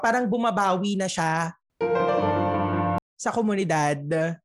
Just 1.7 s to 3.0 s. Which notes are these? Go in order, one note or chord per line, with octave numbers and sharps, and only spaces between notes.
F3 A#4
F3 C5
D5
G2 A4
F3
G2
F3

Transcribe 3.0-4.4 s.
sa komunidad